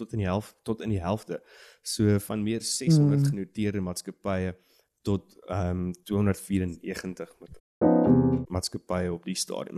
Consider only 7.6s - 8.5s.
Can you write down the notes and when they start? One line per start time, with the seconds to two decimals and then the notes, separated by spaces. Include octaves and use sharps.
7.81 F3 B3 C#4 D#4
8.05 E2 C3